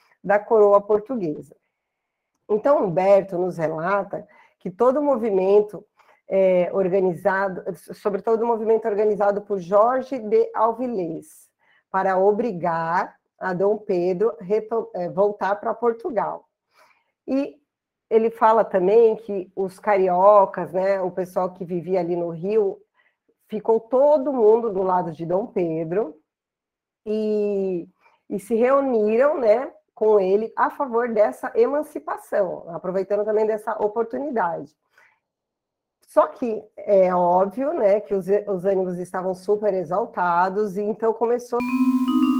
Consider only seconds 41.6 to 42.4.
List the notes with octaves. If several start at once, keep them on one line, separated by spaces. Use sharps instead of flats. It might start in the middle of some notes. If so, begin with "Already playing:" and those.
Already playing: B3
C4
D#4
D4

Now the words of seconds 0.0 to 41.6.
da coroa portuguesa. Então, Humberto nos relata que todo o movimento é, organizado, sobretudo o movimento organizado por Jorge de Alvilés, para obrigar a Dom Pedro é, voltar para Portugal. E ele fala também que os cariocas, né, o pessoal que vivia ali no Rio, ficou todo mundo do lado de Dom Pedro e, e se reuniram, né, com ele a favor dessa emancipação, aproveitando também dessa oportunidade. Só que é óbvio, né, que os, os ânimos estavam super exaltados e então começou